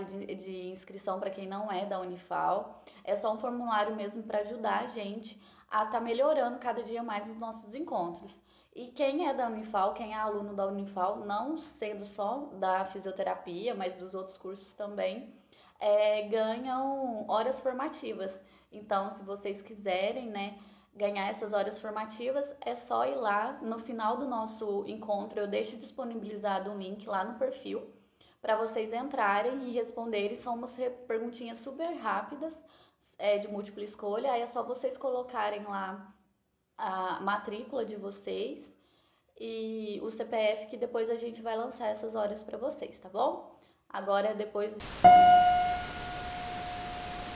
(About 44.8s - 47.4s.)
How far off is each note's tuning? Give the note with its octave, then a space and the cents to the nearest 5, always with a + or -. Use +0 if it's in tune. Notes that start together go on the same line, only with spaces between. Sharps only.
F5 +45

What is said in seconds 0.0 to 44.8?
de, de inscrição para quem não é da Unifal, é só um formulário mesmo para ajudar a gente a estar tá melhorando cada dia mais os nossos encontros. E quem é da Unifal, quem é aluno da Unifal, não sendo só da fisioterapia, mas dos outros cursos também, é, ganham horas formativas. Então, se vocês quiserem, né, ganhar essas horas formativas, é só ir lá no final do nosso encontro. Eu deixo disponibilizado um link lá no perfil para vocês entrarem e responderem. São umas perguntinhas super rápidas, é, de múltipla escolha. Aí é só vocês colocarem lá a matrícula de vocês e o CPF que depois a gente vai lançar essas horas para vocês, tá bom? Agora, depois